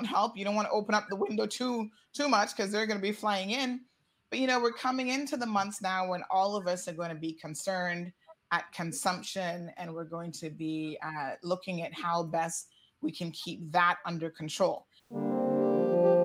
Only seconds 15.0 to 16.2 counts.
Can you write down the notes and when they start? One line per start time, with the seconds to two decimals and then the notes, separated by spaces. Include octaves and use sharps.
15.13 D3 G3 A#3
15.28 C4
15.43 D3
15.58 G4
15.73 F3
15.88 F3
16.03 G4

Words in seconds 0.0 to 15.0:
help. You don't want to open up the window too too much because they're going to be flying in. But you know, we're coming into the months now when all of us are going to be concerned at consumption, and we're going to be uh, looking at how best we can keep that under control.